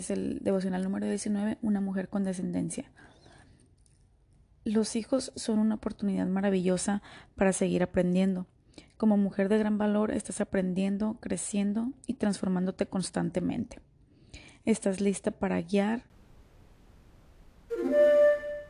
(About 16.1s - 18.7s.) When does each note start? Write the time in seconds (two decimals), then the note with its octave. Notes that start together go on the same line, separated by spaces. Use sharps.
17.70 A#4
17.77 F4
17.84 C4
17.90 D5